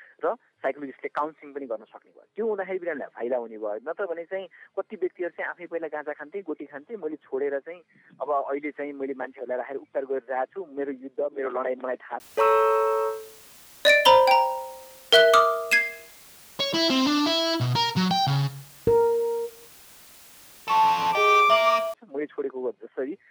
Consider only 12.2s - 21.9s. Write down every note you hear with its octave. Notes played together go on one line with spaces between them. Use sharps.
A4 C#5 A#5 C#6 E6
D5 D#5 A6 D7
C5 A#5 B5 G7
G5 A#5
A#4 E5 F#6 G7
D6 D#6 F6
G#6 C7 D#7 E7
C#5
E4
C4
D4
E4
B2
A#4
F#3
G5
C#3
A#4
F3 A4 A5 C#6
G4 G#4 D#5 D6
A#3 E5 F#7